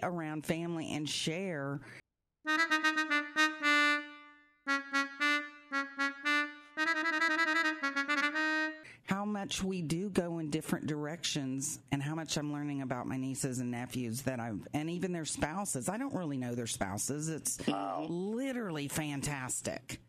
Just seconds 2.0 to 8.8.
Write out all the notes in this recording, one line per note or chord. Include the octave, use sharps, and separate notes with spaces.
D#4
E4
D#4
D#4
D#4
D4
D#4
D4
C#4
C#4
D4
C#4
C#4
D4
D#4
E4
D#4
E4
D#4
E4
D#4
E4
D#4
E4
D#4
C#4
C#4
D4
C#4
D4
D#4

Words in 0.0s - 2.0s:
around family and share